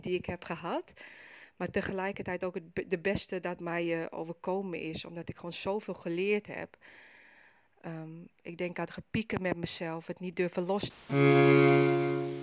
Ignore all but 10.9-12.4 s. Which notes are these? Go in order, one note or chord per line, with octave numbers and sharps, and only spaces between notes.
C#3 F4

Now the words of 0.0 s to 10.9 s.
die ik heb gehad. Maar tegelijkertijd ook het, de beste dat mij uh, overkomen is, omdat ik gewoon zoveel geleerd heb. Um, ik denk aan het gepieken met mezelf, het niet durven los